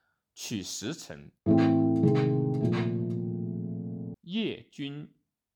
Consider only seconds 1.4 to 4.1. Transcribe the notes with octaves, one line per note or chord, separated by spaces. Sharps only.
A2 E3 A3 C4
C3 D#3 G#3 C4
A#2 F3 A3